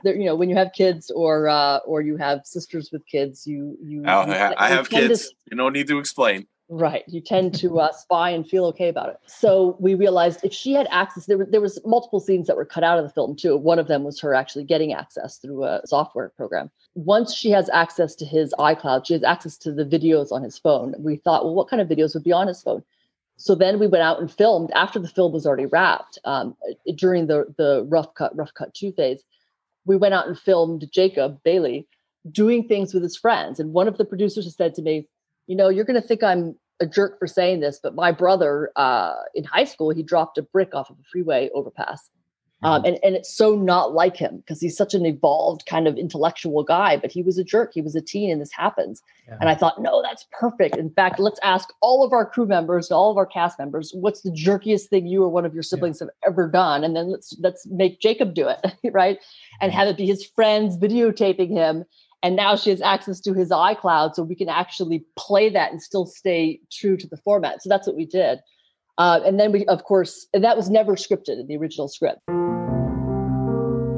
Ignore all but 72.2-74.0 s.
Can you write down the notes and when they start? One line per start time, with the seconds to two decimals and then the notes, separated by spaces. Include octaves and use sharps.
72.28 F3
72.48 A#2
72.68 C2
72.87 C2
73.07 G3
73.27 C3
73.47 A#3
73.67 C2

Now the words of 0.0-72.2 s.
There, you know, when you have kids or uh, or you have sisters with kids, you you. I, you I- I you have tend to kids. You don't need to explain. Right. You tend to uh, spy and feel okay about it. So we realized if she had access, there, were, there was multiple scenes that were cut out of the film too. One of them was her actually getting access through a software program. Once she has access to his iCloud, she has access to the videos on his phone. We thought, well, what kind of videos would be on his phone? So then we went out and filmed after the film was already wrapped um, during the the rough cut, rough cut two phase. We went out and filmed Jacob Bailey doing things with his friends. And one of the producers said to me, you know, you're going to think I'm a jerk for saying this, but my brother uh, in high school, he dropped a brick off of a freeway overpass. Um, and, and it's so not like him because he's such an evolved kind of intellectual guy, but he was a jerk. He was a teen and this happens. Yeah. And I thought, no, that's perfect. In fact, let's ask all of our crew members, all of our cast members, what's the jerkiest thing you or one of your siblings have ever done? And then let's let's make Jacob do it, right? And have it be his friends videotaping him. And now she has access to his iCloud, so we can actually play that and still stay true to the format. So that's what we did. Uh, and then we, of course, that was never scripted in the original script.